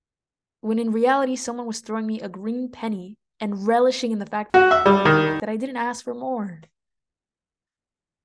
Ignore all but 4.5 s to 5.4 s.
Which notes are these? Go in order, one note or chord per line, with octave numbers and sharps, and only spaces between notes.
F#4
E5
G3
D#3